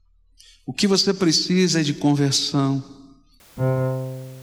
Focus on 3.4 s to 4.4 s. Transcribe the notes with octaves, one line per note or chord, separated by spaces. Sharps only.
C3